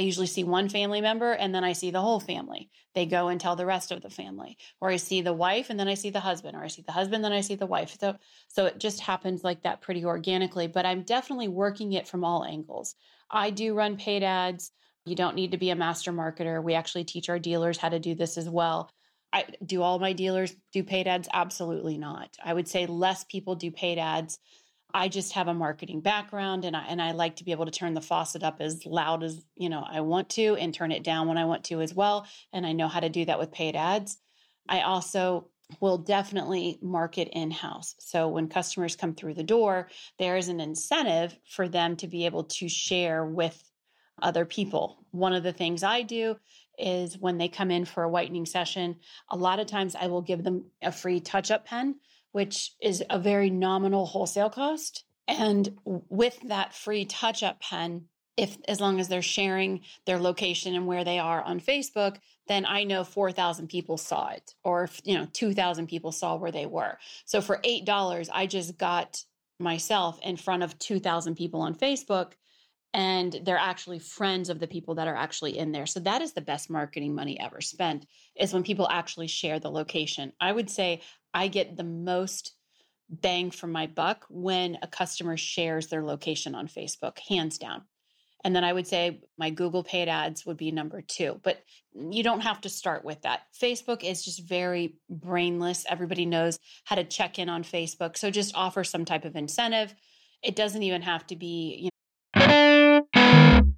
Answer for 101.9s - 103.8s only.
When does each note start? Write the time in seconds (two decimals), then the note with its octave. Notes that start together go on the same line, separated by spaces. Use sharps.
102.36 G2 B2 C#5
102.49 D4
103.16 G#3 B3 B4
103.33 D#3
103.52 C#2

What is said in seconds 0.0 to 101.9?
usually see one family member and then I see the whole family. They go and tell the rest of the family. Or I see the wife and then I see the husband, or I see the husband, then I see the wife. So so it just happens like that pretty organically. But I'm definitely working it from all angles. I do run paid ads. You don't need to be a master marketer. We actually teach our dealers how to do this as well. I, do all my dealers do paid ads? Absolutely not. I would say less people do paid ads. I just have a marketing background and I and I like to be able to turn the faucet up as loud as, you know, I want to and turn it down when I want to as well, and I know how to do that with paid ads. I also will definitely market in house. So when customers come through the door, there is an incentive for them to be able to share with other people. One of the things I do is when they come in for a whitening session, a lot of times I will give them a free touch up pen, which is a very nominal wholesale cost. And with that free touch up pen, if as long as they're sharing their location and where they are on Facebook, then I know 4,000 people saw it or you know 2,000 people saw where they were. So for $8, I just got myself in front of 2,000 people on Facebook and they're actually friends of the people that are actually in there. So that is the best marketing money ever spent is when people actually share the location. I would say I get the most bang for my buck when a customer shares their location on Facebook, hands down. And then I would say my Google paid ads would be number two, but you don't have to start with that. Facebook is just very brainless. Everybody knows how to check in on Facebook. So just offer some type of incentive it doesn't even have to be, you